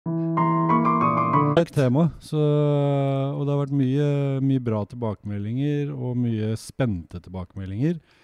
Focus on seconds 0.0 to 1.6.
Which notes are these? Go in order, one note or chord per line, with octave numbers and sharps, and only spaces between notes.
E3
E3 A#5 C6
A#3 B5 C#6
C6 D6
A#2 C#6 D#6
C6 D6
D3 B5 C#6